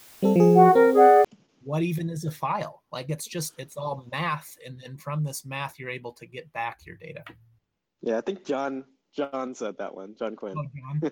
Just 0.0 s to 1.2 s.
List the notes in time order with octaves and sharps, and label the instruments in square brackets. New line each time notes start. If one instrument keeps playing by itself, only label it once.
[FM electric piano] G3 C4 A4
F3 G#4
[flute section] F#4 F#5
[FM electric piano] C4 [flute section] A#4
[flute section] G#4 D5 F#5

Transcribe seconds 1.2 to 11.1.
what even is a file? Like it's just it's all math, and then from this math, you're able to get back your data. Yeah, I think John John said that one. John Quinn. Oh, John?